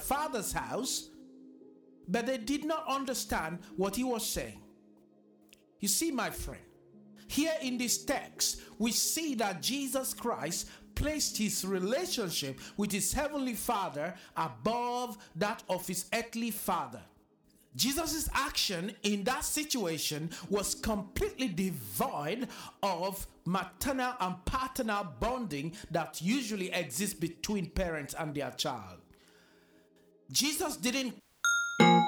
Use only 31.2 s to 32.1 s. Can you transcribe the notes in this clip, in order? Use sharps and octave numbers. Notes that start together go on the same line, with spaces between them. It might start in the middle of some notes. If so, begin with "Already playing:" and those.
F6
F3 A#3 G#5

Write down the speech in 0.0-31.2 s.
father's house? But they did not understand what he was saying. You see, my friend, here in this text, we see that Jesus Christ placed his relationship with his heavenly father above that of his earthly father. Jesus' action in that situation was completely devoid of maternal and paternal bonding that usually exists between parents and their child. Jesus didn't